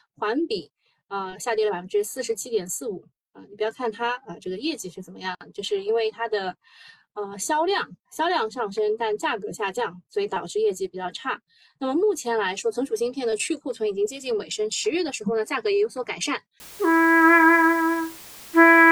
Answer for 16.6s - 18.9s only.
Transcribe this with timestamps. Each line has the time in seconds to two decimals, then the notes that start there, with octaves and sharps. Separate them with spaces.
16.80 G#4
16.84 E4
18.54 E4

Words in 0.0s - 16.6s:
环比啊下跌了百分之四十七点四五啊。你不要看它啊这个业绩是怎么样，就是因为它的。呃，销量销量上升，但价格下降，所以导致业绩比较差。那么目前来说，存储芯片的去库存已经接近尾声，十月的时候呢，价格也有所改善